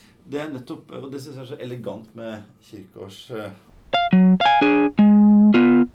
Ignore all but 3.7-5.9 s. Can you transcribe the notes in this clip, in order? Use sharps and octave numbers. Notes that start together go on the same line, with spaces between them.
F5
F#3
F5 G#5
D4 G#4
G#3
B3 F4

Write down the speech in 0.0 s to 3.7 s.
Det er nettopp, og det syns jeg er så elegant med Kirkegårds eh,